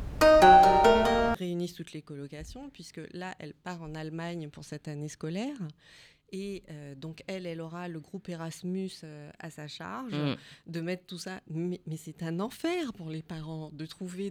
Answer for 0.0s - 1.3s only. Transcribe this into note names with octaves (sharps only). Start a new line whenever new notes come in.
D#4 D#5
F#3 G5
G3 A#4
A3 A#4
A3
A#3 D#5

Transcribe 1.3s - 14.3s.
réunissent toutes les colocations, puisque là, elle part en Allemagne pour cette année scolaire. Et euh, donc, elle, elle aura le groupe Erasmus euh, à sa charge Mm. de mettre tout ça. Mais, mais c'est un enfer pour les parents de trouver